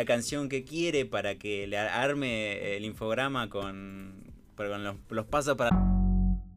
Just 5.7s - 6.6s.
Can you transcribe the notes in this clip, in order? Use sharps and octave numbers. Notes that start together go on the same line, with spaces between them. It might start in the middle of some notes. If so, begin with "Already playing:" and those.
F#1 F#3